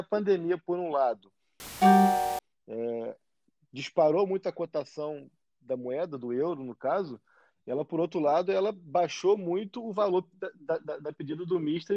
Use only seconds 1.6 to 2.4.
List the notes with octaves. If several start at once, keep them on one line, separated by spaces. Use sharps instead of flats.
G3 F#4 A#4 D5 G5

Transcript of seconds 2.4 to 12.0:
é, disparou muito a cotação da moeda, do euro, no caso, ela, por outro lado, ela baixou muito o valor da, da, da pedida do Mister